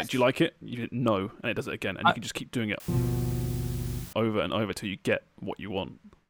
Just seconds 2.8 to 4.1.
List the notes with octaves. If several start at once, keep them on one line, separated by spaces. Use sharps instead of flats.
G#1 D#2 B2 F3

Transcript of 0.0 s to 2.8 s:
like, do you like it? You hit no, and it does it again, and you can just keep doing it